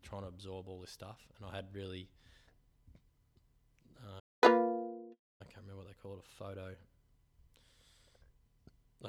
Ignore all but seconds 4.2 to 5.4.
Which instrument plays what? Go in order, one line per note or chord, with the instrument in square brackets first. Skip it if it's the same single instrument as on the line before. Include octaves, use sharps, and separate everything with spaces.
[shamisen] A#3 F4 B4